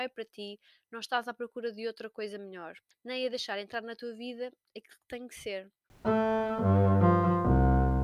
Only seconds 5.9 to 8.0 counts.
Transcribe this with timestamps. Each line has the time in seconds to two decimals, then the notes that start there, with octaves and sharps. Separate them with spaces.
6.05 A3
6.63 G2
7.00 F3
7.43 C2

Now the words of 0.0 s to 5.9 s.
é para ti, não estás à procura de outra coisa melhor. Nem a deixar entrar na tua vida aquilo que tem que ser.